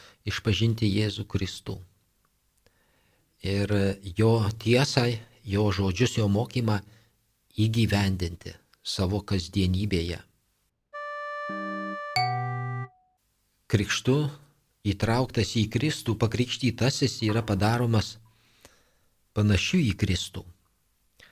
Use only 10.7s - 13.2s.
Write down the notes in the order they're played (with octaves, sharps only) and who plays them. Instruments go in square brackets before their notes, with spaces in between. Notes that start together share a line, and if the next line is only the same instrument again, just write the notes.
[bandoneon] D5
[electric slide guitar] G3 D#4 D#5
[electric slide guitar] B2 [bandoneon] G4 [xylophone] F#5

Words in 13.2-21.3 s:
Krikštu įtrauktas į Kristų, pakrikštytasis yra padaromas panašiu į Kristų.